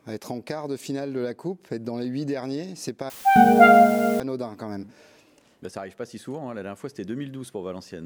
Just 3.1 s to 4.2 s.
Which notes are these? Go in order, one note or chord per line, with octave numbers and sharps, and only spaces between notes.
G5
G#3 A#3 F#5
F5